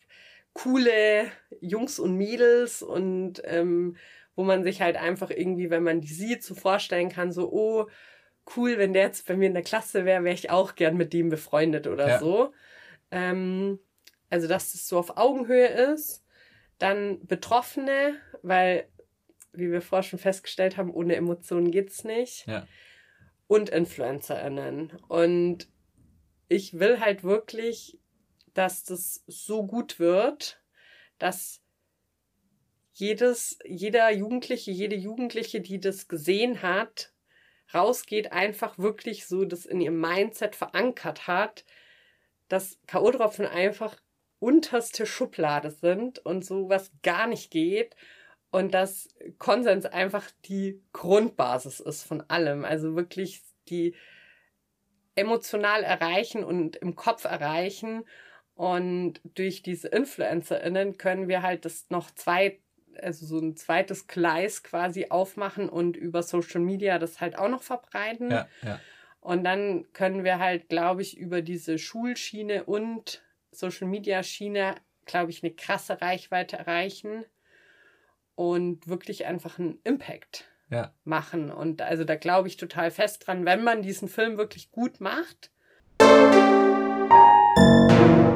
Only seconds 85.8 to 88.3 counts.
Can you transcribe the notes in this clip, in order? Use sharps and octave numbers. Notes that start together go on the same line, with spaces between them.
A3 C#4 A4 C5 D5
G4
G#5 A#5
F#1 A6
A#2 E3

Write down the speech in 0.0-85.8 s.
coole Jungs und Mädels und ähm, wo man sich halt einfach irgendwie, wenn man die sieht, so vorstellen kann, so, oh, cool, wenn der jetzt bei mir in der Klasse wäre, wäre ich auch gern mit dem befreundet oder ja. so. Ähm, also, dass es so auf Augenhöhe ist. Dann Betroffene, weil, wie wir vorher schon festgestellt haben, ohne Emotionen geht's nicht. Ja. Und InfluencerInnen. Und ich will halt wirklich dass das so gut wird, dass jedes, jeder Jugendliche, jede Jugendliche, die das gesehen hat, rausgeht, einfach wirklich so das in ihrem Mindset verankert hat, dass K.O.-Tropfen einfach unterste Schublade sind und sowas gar nicht geht und dass Konsens einfach die Grundbasis ist von allem. Also wirklich die emotional erreichen und im Kopf erreichen und durch diese InfluencerInnen können wir halt das noch zwei, also so ein zweites Gleis quasi aufmachen und über Social Media das halt auch noch verbreiten. Ja, ja. Und dann können wir halt, glaube ich, über diese Schulschiene und Social Media Schiene, glaube ich, eine krasse Reichweite erreichen. und wirklich einfach einen Impact ja. machen. Und also da glaube ich total fest dran, wenn man diesen Film wirklich gut macht.